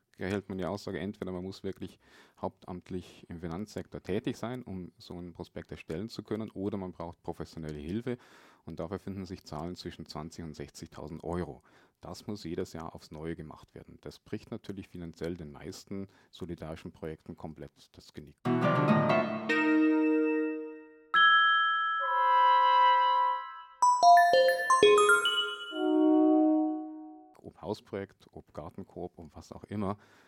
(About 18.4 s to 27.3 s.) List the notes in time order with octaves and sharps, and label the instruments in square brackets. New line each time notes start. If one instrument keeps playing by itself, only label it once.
[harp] B2 E3 F#4
C3 D#3 F3 F#3 D#4 D5
D3 D4
A2 D#3 A3 D#5
F4 C5 E5 F#5 B5 C#6
[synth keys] D#4 A#4 A#6 E7
[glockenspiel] E6 G#6 G7
[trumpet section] C5 B5
[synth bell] B5
F5
A6
C5
A6
C6
G#4
D#6
F6
F#7
[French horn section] D#4 F#4